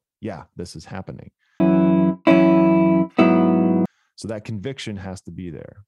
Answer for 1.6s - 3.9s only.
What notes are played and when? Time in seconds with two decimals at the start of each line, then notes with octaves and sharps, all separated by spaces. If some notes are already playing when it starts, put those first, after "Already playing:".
Already playing: F#2 E3 C#4 E4
2.27 F#2 E3 C#4 E4
3.19 G#2 F#3 B3 E4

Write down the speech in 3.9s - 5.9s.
So that conviction has to be there.